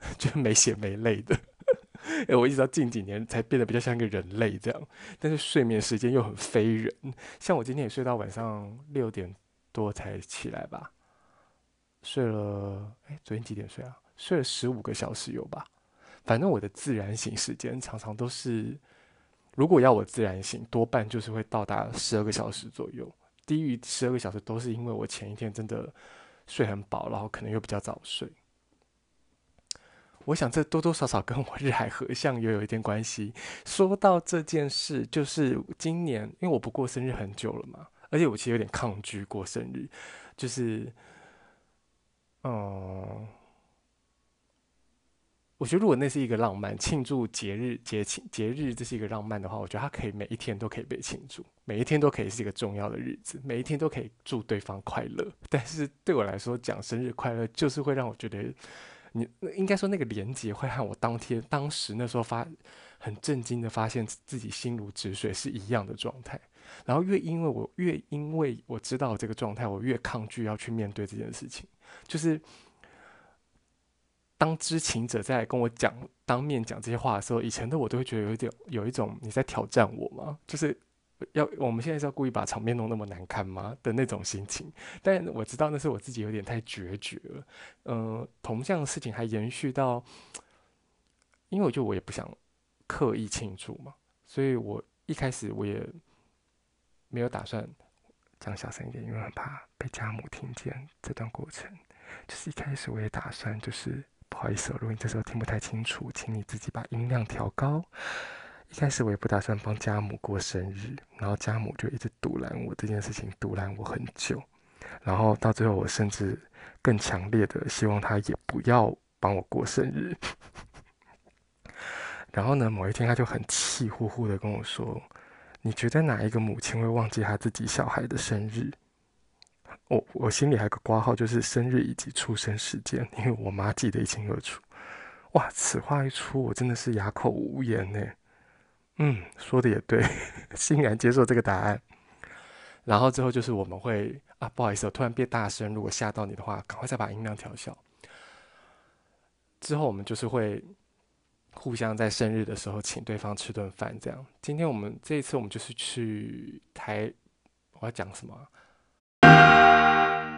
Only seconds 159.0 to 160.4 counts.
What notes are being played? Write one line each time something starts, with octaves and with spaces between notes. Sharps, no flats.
D#2 D#3 F5 G6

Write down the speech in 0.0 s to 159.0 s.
就是没血没泪的。哎， 我一直到近几年才变得比较像一个人类这样，但是睡眠时间又很非人。像我今天也睡到晚上六点多才起来吧，睡了，哎，昨天几点睡啊？睡了十五个小时有吧？反正我的自然醒时间常常都是，如果要我自然醒，多半就是会到达十二个小时左右。低于十二个小时都是因为我前一天真的睡很饱，然后可能又比较早睡。我想这多多少少跟我日海合相也有一点关系。说到这件事，就是今年因为我不过生日很久了嘛，而且我其实有点抗拒过生日，就是，嗯。我觉得，如果那是一个浪漫庆祝节日、节庆、节日，这是一个浪漫的话，我觉得它可以每一天都可以被庆祝，每一天都可以是一个重要的日子，每一天都可以祝对方快乐。但是对我来说，讲生日快乐就是会让我觉得，你应该说那个连接会和我当天、当时那时候发很震惊的发现自己心如止水是一样的状态。然后越因为我越因为我知道这个状态，我越抗拒要去面对这件事情，就是。当知情者在跟我讲当面讲这些话的时候，以前的我都会觉得有一点有一种你在挑战我吗？就是要我们现在是要故意把场面弄那么难看吗的那种心情？但我知道那是我自己有点太决绝了。嗯、同样的事情还延续到，因为我觉得我也不想刻意庆祝嘛，所以我一开始我也没有打算讲小声一点，因为很怕被家母听见这段过程。就是一开始我也打算就是。不好意思，如果你这时候听不太清楚，请你自己把音量调高。一开始我也不打算帮家母过生日，然后家母就一直阻拦我这件事情，阻拦我很久。然后到最后，我甚至更强烈的希望他也不要帮我过生日。然后呢，某一天他就很气呼呼的跟我说：“你觉得哪一个母亲会忘记他自己小孩的生日？”我我心里还有个挂号，就是生日以及出生时间，因为我妈记得一清二楚。哇，此话一出，我真的是哑口无言呢。嗯，说的也对，欣然接受这个答案。然后之后就是我们会啊，不好意思，我突然变大声，如果吓到你的话，赶快再把音量调小。之后我们就是会互相在生日的时候请对方吃顿饭，这样。今天我们这一次我们就是去台，我要讲什么？